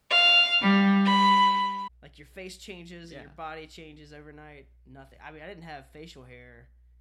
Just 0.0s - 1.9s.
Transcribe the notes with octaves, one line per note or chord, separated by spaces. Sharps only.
F5
G3
B5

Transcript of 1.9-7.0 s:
like your face changes and your body changes overnight. Nothing. I mean, I didn't have facial hair